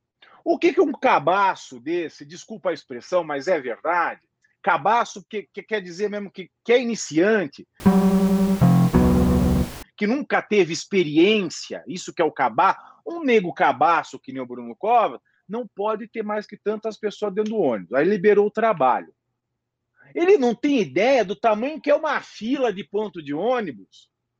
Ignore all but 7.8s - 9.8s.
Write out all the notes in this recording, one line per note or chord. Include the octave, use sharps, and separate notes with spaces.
F#3 G3
C3 F3
E1 C#2 F#3 B3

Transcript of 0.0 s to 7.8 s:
O que, que um cabaço desse, desculpa a expressão, mas é verdade, cabaço que, que quer dizer mesmo que, que é iniciante,